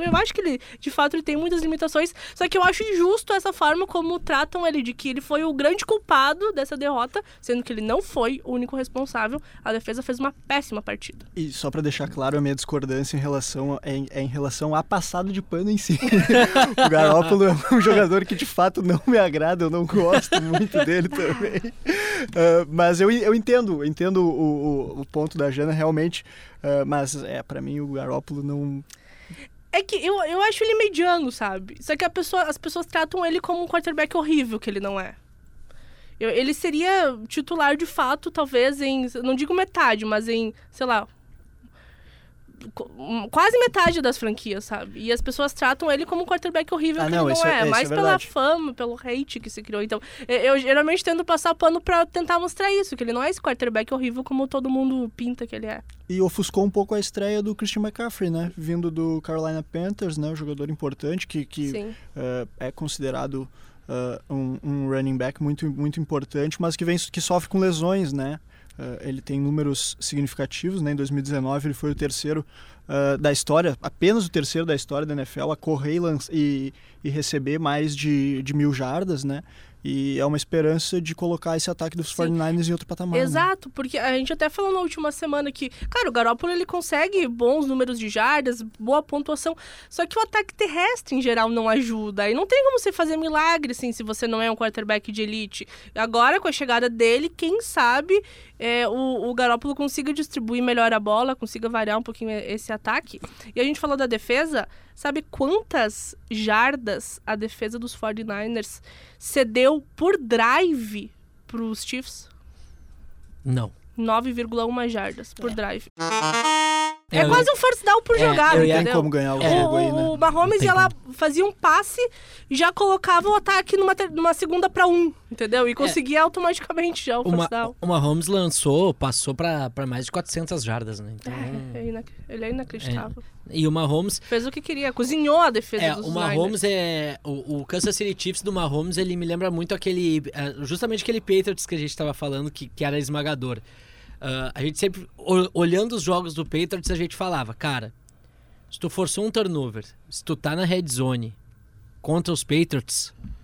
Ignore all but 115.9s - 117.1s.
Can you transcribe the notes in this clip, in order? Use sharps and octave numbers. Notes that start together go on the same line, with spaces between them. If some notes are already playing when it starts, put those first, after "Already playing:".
E3
A3
D#3
A#3
D#4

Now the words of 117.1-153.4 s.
É, É, quase um first down por é, jogada, eu ia- Tem entendeu? como ganhar o É. jogo aí, né? O, Mahomes, tem ela fazia um passe, já colocava o ataque numa, numa segunda pra um, entendeu? E conseguia automaticamente já o first Uma, down. o Mahomes lançou, passou pra, pra mais de 400 jardas, né? Então, É, é ele é inacreditável. E o Mahomes Fez o que queria, cozinhou a defesa É, dos o Niners. Mahomes é. O, o Kansas City Chiefs do Mahomes, ele me lembra muito aquele. é, Justamente aquele Patriots que a gente tava falando, que, que era esmagador. Ah, a gente sempre, olhando os jogos do Patriots, a gente falava, cara, se tu forçou um turnover, se tu tá na red zone contra os Patriots,